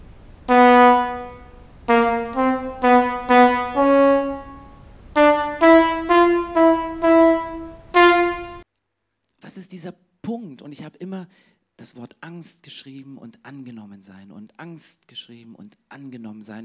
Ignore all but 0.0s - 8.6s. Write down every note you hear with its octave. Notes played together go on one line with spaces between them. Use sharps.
B3
A#3
C4
B3
B3
C#4
D4
E4
F4
E4
E4
F4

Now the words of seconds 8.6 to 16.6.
was ist dieser Punkt? Und ich habe immer das Wort Angst geschrieben und angenommen sein und Angst geschrieben und angenommen sein.